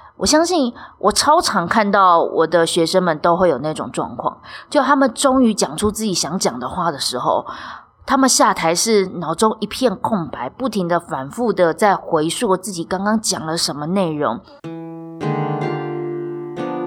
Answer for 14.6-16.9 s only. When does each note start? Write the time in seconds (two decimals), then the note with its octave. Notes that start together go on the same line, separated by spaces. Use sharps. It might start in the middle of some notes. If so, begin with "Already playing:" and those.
14.64 E3
15.21 D3 D#3 G#3 A#3
15.61 F4 G4 F5
16.57 F3 B3 D4 A#4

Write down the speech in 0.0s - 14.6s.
我相信，我超常看到我的学生们都会有那种状况，就他们终于讲出自己想讲的话的时候，他们下台是脑中一片空白，不停的反复的在回溯自己刚刚讲了什么内容，